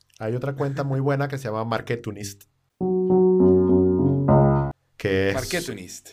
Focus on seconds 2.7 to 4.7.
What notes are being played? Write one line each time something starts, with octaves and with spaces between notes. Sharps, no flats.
F#3
F#3
F#2
F#2
C#3
C#2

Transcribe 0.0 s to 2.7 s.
Hay otra cuenta muy buena que se llama Marketunist.